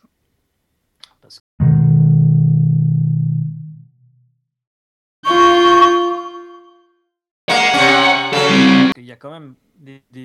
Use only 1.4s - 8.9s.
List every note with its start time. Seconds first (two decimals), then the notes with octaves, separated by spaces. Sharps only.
1.60 B2 D#3 G#3
5.25 F4 C#6 G6
7.49 G#3 A#3 F#5
7.74 C3 C#4
8.33 C#3 F#3 A4
8.50 G3 C4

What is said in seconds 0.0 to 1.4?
parce